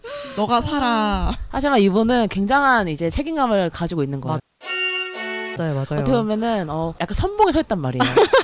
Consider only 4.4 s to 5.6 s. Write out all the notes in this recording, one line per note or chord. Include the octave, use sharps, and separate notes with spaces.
F#4 F6
A3 F#4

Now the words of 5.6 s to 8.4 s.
맞아요, 맞아요. 어떻게 보면은 어, 약간 선봉에 서 있단 말이에요.